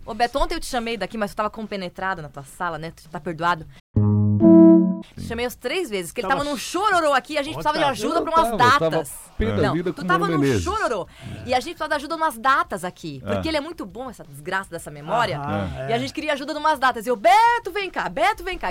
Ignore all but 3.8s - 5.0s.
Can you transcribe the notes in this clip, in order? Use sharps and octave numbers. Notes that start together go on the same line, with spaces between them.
G#2 G#3
F#3 A3 E4